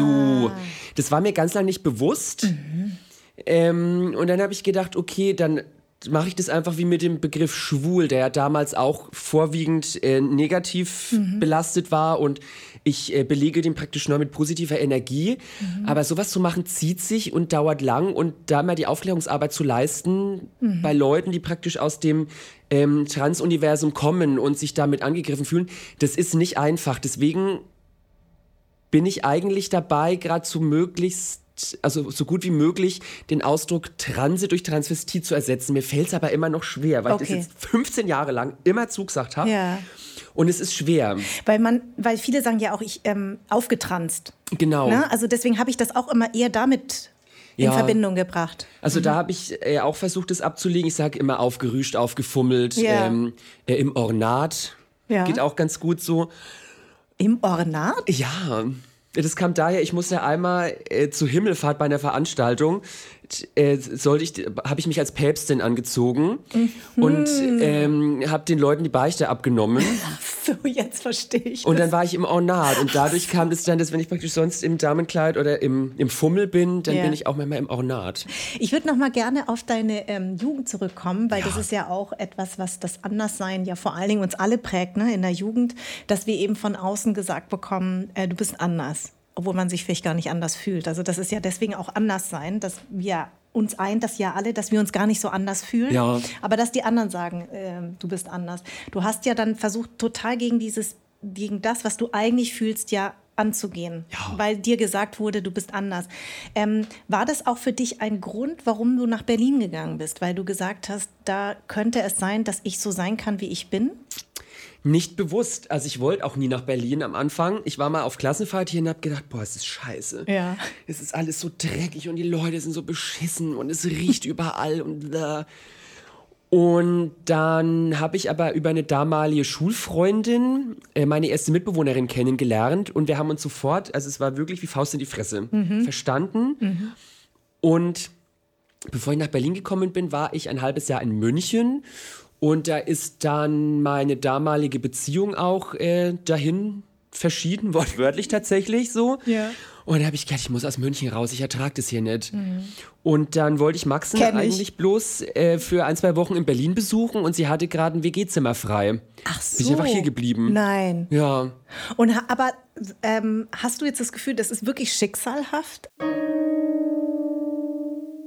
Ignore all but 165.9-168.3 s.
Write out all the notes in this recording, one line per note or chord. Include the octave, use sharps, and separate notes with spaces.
D4 D#4 C#5